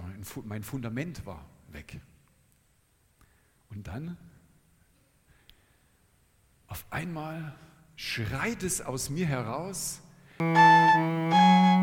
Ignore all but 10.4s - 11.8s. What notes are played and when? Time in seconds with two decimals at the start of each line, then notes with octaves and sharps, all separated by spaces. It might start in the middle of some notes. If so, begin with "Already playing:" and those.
Already playing: E3
10.55 A5
10.94 E3
11.32 F#3 G#5